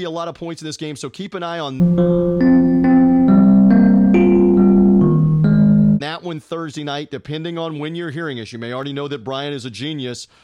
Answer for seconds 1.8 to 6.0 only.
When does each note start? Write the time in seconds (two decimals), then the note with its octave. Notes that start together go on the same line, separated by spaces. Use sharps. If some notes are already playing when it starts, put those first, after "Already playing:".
Already playing: F3
1.98 F3
2.41 C4
2.84 C4
3.28 G3
3.71 A#3
4.14 F4
4.58 G3
5.01 D#3
5.44 G#3